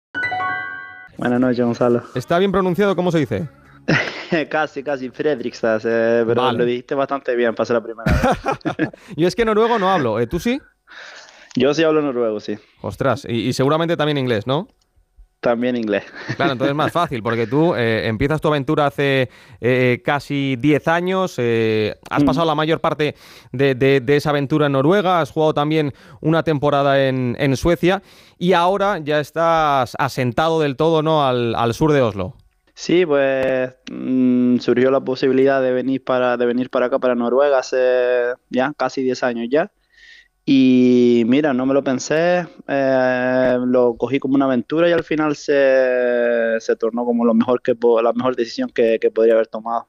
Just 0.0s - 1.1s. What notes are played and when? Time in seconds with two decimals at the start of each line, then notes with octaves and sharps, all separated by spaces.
0.15 F#6
0.23 B6
0.31 F#5
0.40 C#6
0.48 G6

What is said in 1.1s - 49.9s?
Buenas noches, Gonzalo. ¿Está bien pronunciado? ¿Cómo se dice? casi, casi, Fredrikstad, eh, pero lo dijiste bastante bien para ser la primera vez. Yo es que noruego no hablo, ¿eh? ¿tú sí? Yo sí hablo noruego, sí. Ostras, y, seguramente también inglés, ¿no? También inglés. Claro, entonces es más fácil, porque tú eh, empiezas tu aventura hace eh, casi 10 años, has mm. pasado la mayor parte de, esa aventura en Noruega, has jugado también una temporada en, Suecia y ahora ya estás asentado del todo ¿no? al sur de Oslo. Sí, pues mm, surgió la posibilidad de venir para de venir para acá para Noruega hace ya casi 10 años ya. Y mira, no me lo pensé, eh, lo cogí como una aventura y al final se, se tornó como lo mejor que la mejor decisión que, que podría haber tomado.